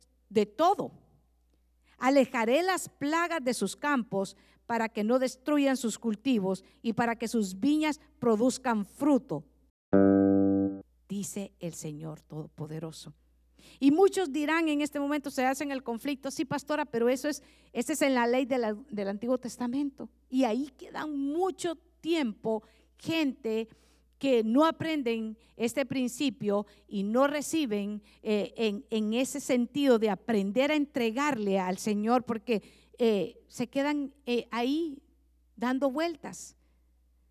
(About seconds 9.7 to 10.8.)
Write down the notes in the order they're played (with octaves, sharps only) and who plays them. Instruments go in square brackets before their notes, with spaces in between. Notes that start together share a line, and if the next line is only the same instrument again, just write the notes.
[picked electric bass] G2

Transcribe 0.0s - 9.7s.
de todo. Alejaré las plagas de sus campos para que no destruyan sus cultivos y para que sus viñas produzcan fruto